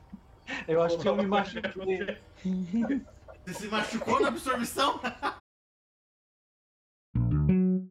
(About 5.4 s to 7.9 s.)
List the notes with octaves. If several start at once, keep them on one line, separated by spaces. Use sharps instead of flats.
A#1
D2
F#3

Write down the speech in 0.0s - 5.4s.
Eu acho que eu me machuquei. Você se machucou na absorção?